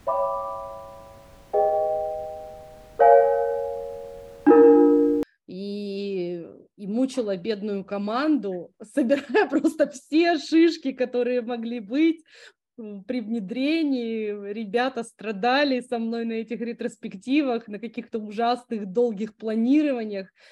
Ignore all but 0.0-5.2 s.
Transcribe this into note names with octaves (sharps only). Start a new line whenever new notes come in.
C#5 E5 G5 B5 D6
G#4 B4 D#5 G5
A#4 C#5 F5 G#5
D4 F4 A#4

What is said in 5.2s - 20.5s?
и, и мучила бедную команду, собирая просто все шишки, которые могли быть при внедрении. Ребята страдали со мной на этих ретроспективах, на каких-то ужасных долгих планированиях,